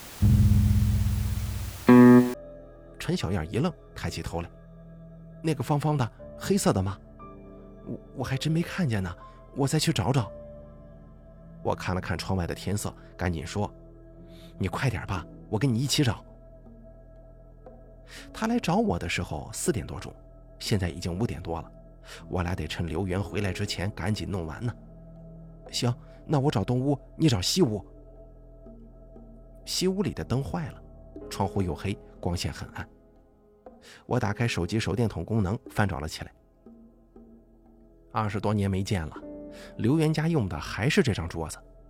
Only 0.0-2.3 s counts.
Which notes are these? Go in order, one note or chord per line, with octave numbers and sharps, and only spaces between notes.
F1 B1 G#2
B2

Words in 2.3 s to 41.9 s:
陈小燕一愣，抬起头来，那个方方的黑色的吗？我我还真没看见呢，我再去找找。我看了看窗外的天色，赶紧说：“你快点吧，我跟你一起找。”他来找我的时候四点多钟，现在已经五点多了，我俩得趁刘源回来之前赶紧弄完呢。行，那我找东屋，你找西屋。西屋里的灯坏了，窗户又黑，光线很暗。我打开手机手电筒功能，翻找了起来。二十多年没见了，刘元家用的还是这张桌子，